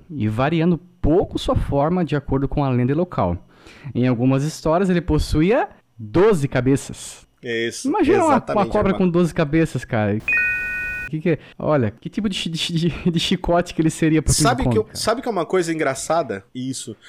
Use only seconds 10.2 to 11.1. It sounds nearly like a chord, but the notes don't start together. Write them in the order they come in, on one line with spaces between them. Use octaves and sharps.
D#7 A#6 F#6